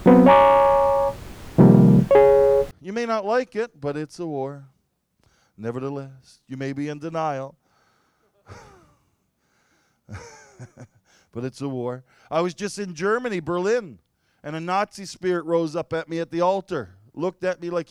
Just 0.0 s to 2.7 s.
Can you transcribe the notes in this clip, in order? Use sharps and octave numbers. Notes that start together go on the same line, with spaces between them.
F#3 B3 C4
C#5 G#5 A#5 C#6 D6
C3 D#3 F3 G3 A#3
G#4 C#5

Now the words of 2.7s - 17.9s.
You may not like it, but it's a war. Nevertheless, you may be in denial. but it's a war. I was just in Germany, Berlin, and a Nazi spirit rose up at me at the altar, looked at me like